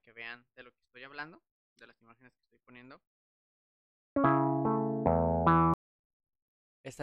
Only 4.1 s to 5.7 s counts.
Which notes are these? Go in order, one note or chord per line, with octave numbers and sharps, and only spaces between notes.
C#4
C#3 E4
A3
E2
E3